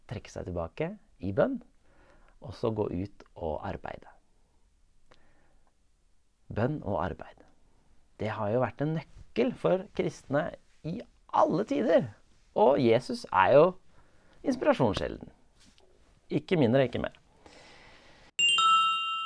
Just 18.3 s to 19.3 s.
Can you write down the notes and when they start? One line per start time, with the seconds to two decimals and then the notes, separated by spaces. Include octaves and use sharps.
18.39 F7
18.49 G7
18.58 E6